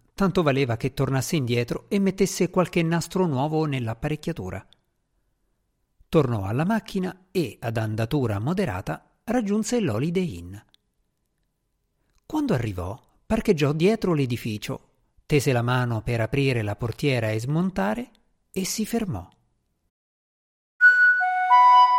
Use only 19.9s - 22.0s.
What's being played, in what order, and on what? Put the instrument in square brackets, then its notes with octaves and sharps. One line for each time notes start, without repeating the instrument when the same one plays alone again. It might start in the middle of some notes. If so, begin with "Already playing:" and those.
[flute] F#6
F#5
[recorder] B5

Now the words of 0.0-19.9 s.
tanto valeva che tornasse indietro e mettesse qualche nastro nuovo nell'apparecchiatura. Tornò alla macchina e, ad andatura moderata, raggiunse l'Holiday Inn. Quando arrivò, parcheggiò dietro l'edificio, tese la mano per aprire la portiera e smontare e si fermò.